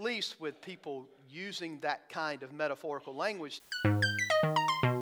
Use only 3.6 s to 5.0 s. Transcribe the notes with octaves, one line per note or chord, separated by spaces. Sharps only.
F#6
G#2
G6
B6
D#5
D#3
A#5
C6
B2